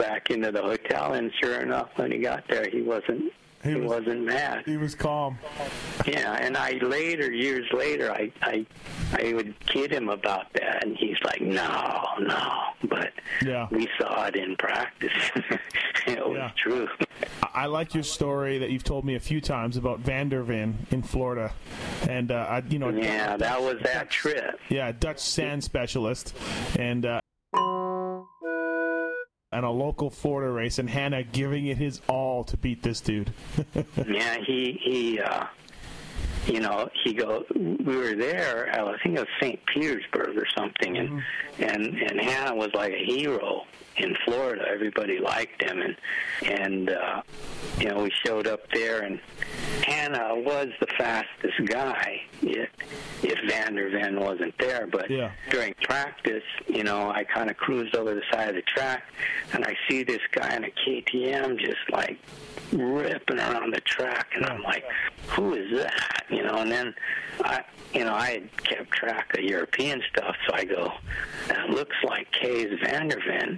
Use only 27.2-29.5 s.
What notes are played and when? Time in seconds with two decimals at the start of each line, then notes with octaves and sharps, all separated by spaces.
27.54 F#3 B5 C6
28.43 E4 B4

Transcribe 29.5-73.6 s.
and a local Florida race, and Hannah giving it his all to beat this dude. Yeah, he he. uh you know, he go. We were there. I think it was St. Petersburg or something, and mm-hmm. and and Hannah was like a hero in Florida. Everybody liked him, and and uh, you know we showed up there, and Hannah was the fastest guy if if Vander Ven wasn't there. But Yeah. during practice, you know, I kind of cruised over the side of the track, and I see this guy in a KTM just like ripping around the track, and I'm like, who is that? You know, and then I, you know, I had kept track of European stuff, so I go, that looks like Kees Vanderven,